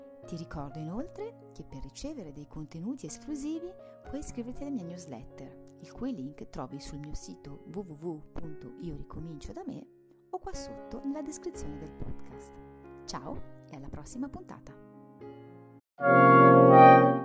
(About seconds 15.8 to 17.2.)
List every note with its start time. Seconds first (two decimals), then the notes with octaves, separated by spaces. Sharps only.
16.01 C3 F3 A#3 C#4 C#5 F5
16.69 D#5 G5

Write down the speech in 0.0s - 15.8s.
Ti ricordo inoltre che per ricevere dei contenuti esclusivi puoi iscriverti alla mia newsletter, il cui link trovi sul mio sito www.ioricomincio da me o qua sotto nella descrizione del podcast. Ciao e alla prossima puntata!